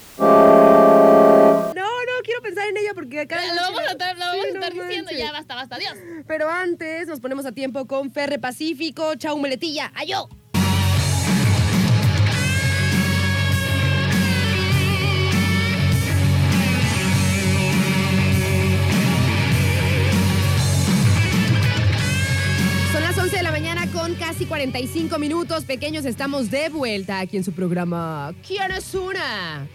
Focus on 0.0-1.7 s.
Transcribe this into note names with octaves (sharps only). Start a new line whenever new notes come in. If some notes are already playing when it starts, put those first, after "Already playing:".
F3 G#3 A3 C#4 G4